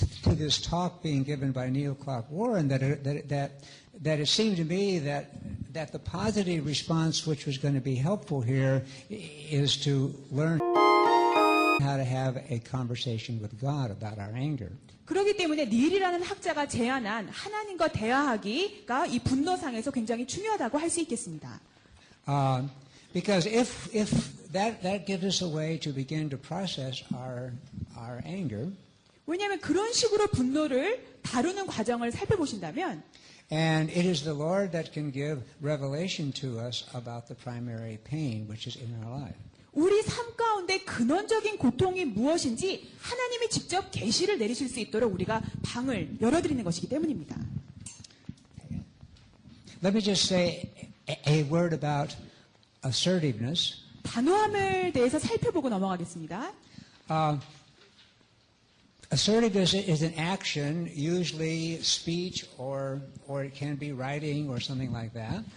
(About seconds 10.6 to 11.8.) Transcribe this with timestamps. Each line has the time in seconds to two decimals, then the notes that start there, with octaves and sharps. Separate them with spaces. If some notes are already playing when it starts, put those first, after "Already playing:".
Already playing: F4 A#4
10.75 D#4 G#4 C6
11.05 F4 A#4 A#5
11.35 D#4 G#4 D#6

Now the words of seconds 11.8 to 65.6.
how to have a conversation with God about our anger. 그렇기 때문에 닐이라는 학자가 제안한 하나님과 대화하기가 이 분노상에서 굉장히 중요하다고 할 수 있겠습니다. Uh, because if if that that gives us a way to begin to process our our anger. 왜냐하면 그런 식으로 분노를 다루는 과정을 살펴보신다면 And it is the Lord that can give revelation to us about the primary pain which is in our life. 우리 삶 가운데 근원적인 고통이 무엇인지 하나님이 직접 계시를 내리실 수 있도록 우리가 방을 열어드리는 것이기 때문입니다. Let me just say a, word about assertiveness. 단호함을 대해서 살펴보고 넘어가겠습니다. Uh, assertiveness is an action, usually speech or or it can be writing or something like that.